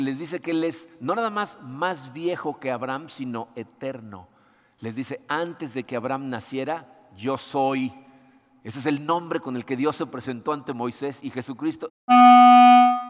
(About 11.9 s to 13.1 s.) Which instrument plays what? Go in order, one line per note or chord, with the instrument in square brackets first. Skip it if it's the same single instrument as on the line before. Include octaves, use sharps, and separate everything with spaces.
[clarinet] B3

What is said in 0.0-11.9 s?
les dice que Él es no nada más más viejo que Abraham, sino eterno. Les dice, antes de que Abraham naciera, yo soy. Ese es el nombre con el que Dios se presentó ante Moisés y Jesucristo